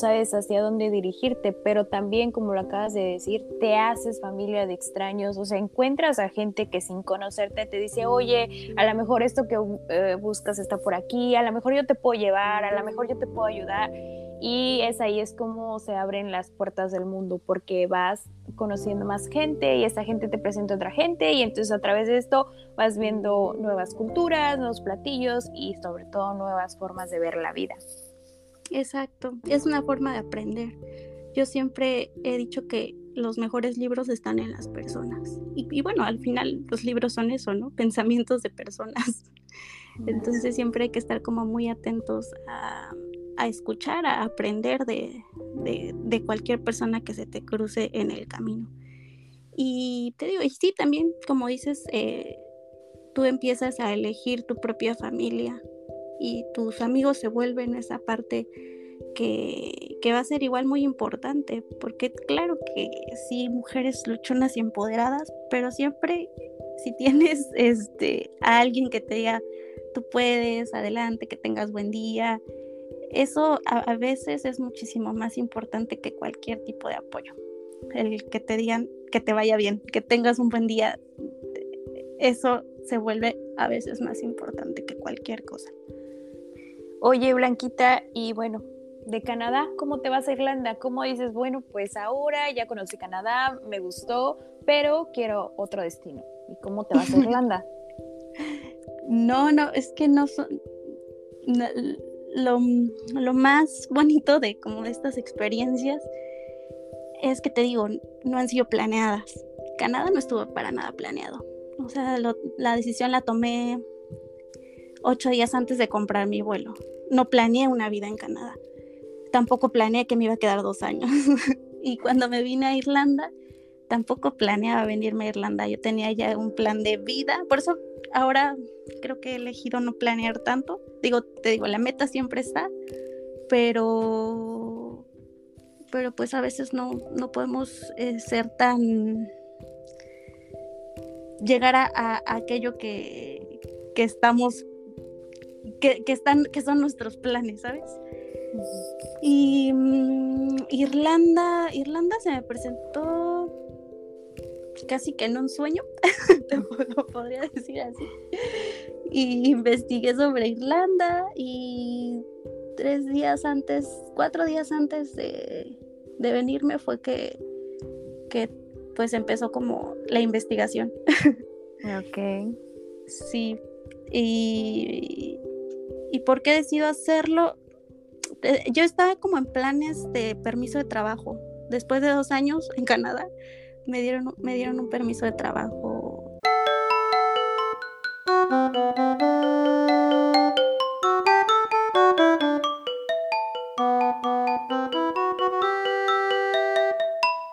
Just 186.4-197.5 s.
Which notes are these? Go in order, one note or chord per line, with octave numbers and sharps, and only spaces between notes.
A4 F#5
D5
B5
F#5
B4
C6
F#6
F#6
F#4 F#6
C4 F#6
B3 B4
C4 F#5
D4 F#5
C5
C5
F#5
C5
G5
C5
C6
F#4 E6
G4 A5
A4 E6
A4 A5
F#4 D5
E4 D5
D4 D5
D6
B4
E5
A5
B4
B3 D6
A5
B3 D6
A5
C4 B4
E4 B4
F#4 B5
F#4 B4
F#4
G4 E6
B4
E6
B4
E5
E5
E5
B5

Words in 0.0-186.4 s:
sabes hacia dónde dirigirte, pero también, como lo acabas de decir, te haces familia de extraños, o sea, encuentras a gente que sin conocerte te dice, oye, a lo mejor esto que eh, buscas está por aquí, a lo mejor yo te puedo llevar, a lo mejor yo te puedo ayudar. Y es ahí es como se abren las puertas del mundo, porque vas conociendo más gente y esa gente te presenta a otra gente y entonces a través de esto vas viendo nuevas culturas, nuevos platillos y sobre todo nuevas formas de ver la vida. Exacto, es una forma de aprender. Yo siempre he dicho que los mejores libros están en las personas. Y, bueno, al final los libros son eso, ¿no? Pensamientos de personas. Entonces siempre hay que estar como muy atentos a, escuchar, a aprender de, cualquier persona que se te cruce en el camino. Y te digo, y sí, también, como dices, eh, tú empiezas a elegir tu propia familia, y tus amigos se vuelven esa parte que, va a ser igual muy importante, porque claro que sí, mujeres luchonas y empoderadas, pero siempre si tienes este, a alguien que te diga, tú puedes, adelante, que tengas buen día, eso a, a veces es muchísimo más importante que cualquier tipo de apoyo. El que te digan que te vaya bien, que tengas un buen día, eso se vuelve a veces más importante que cualquier cosa. Oye, Blanquita, y bueno, de Canadá, ¿cómo te vas a Irlanda? ¿Cómo dices, bueno, pues ahora ya conocí Canadá, me gustó, pero quiero otro destino? ¿Y cómo te vas a Irlanda? no, no, es que no son... lo, lo, más bonito de como de estas experiencias es que te digo, no han sido planeadas. Canadá no estuvo para nada planeado. O sea, la decisión la tomé ocho días antes de comprar mi vuelo no planeé una vida en Canadá. Tampoco planeé que me iba a quedar dos años. y cuando me vine a Irlanda, tampoco planeaba venirme a Irlanda. Yo tenía ya un plan de vida. Por eso ahora creo que he elegido no planear tanto. Digo, te digo, la meta siempre está, pero pero pues a veces no, no podemos eh, ser tan llegar a, aquello que, que estamos que, están, que son nuestros planes, ¿sabes? Y mm, Irlanda, Irlanda se me presentó casi que en un sueño, te podría decir así. Y investigué sobre Irlanda y tres días antes, cuatro días antes de, de venirme fue que, que pues empezó como la investigación. Ok. Sí. Y, ¿Y por qué decido hacerlo? Eh, yo estaba como en planes de permiso de trabajo. Después de dos años en Canadá, me dieron, me dieron un permiso de trabajo